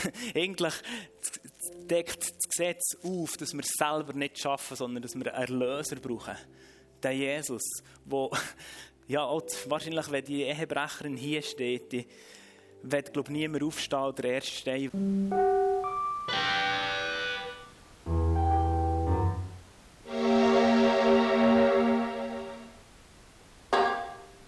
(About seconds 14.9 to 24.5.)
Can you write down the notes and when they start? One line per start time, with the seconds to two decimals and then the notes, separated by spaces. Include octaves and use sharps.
14.94 G3
15.31 G4 F#5
15.84 D6
16.29 B4 G5
18.06 E2
18.35 G5
18.50 G4
19.06 F#2
20.03 A#3 G4 C#5 E5 F5 A#5
23.73 A#3 G4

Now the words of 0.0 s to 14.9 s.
eigentlich deckt das Gesetz auf, dass wir es selber nicht schaffen, sondern dass wir einen Erlöser brauchen. Den Jesus, wo ja, wahrscheinlich, wenn die Ehebrecherin hier steht, die wird, glaube ich, niemand aufstehen oder ersten Stein